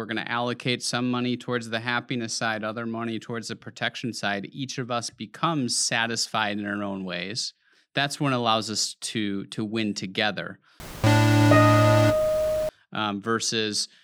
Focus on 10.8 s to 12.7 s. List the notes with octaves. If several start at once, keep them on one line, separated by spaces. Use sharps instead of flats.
A2 D4
D#5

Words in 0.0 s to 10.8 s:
We're going to allocate some money towards the happiness side, other money towards the protection side. Each of us becomes satisfied in our own ways. That's when it allows us to to win together.